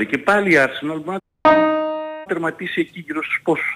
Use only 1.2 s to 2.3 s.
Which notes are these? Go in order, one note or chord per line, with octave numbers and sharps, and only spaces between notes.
D#4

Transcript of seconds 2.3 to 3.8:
τερματίσει εκεί γύρω στους πόσους,